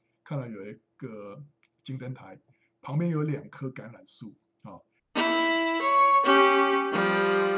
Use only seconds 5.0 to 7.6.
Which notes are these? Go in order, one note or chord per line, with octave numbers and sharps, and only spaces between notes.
E4
C#5
C#4 G4
F3 G3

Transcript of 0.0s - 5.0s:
看到有一个。金灯台旁边有两棵橄榄树啊，